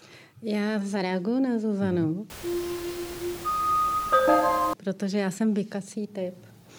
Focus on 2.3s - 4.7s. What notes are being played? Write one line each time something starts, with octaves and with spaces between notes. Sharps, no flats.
F4
D#6
C5 C#5 D#6
D#4 D5 F5 A5
C6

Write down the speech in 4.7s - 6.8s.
protože já jsem vykací typ.